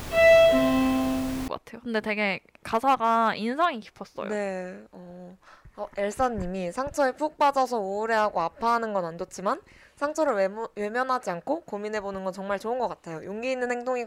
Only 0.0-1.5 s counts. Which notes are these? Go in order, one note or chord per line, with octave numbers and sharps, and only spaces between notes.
E5
C4